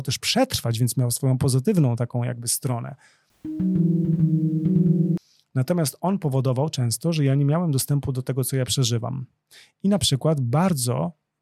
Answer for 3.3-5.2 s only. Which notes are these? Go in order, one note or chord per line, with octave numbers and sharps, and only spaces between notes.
D#4
F#3
E3
D#3
E3
D#3
F#3
E3
D#3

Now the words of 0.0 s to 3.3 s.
też przetrwać, więc miał swoją pozytywną taką jakby stronę.